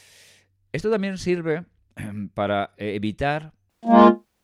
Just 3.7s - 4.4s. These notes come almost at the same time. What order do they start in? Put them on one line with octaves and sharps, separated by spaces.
A#3 G#3 F4